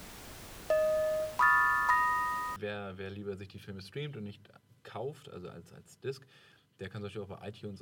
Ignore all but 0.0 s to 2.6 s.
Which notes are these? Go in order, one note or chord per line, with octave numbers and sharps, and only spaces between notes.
D#5
B5 C#6 D#6 F6 A6
B5 D#6 A#6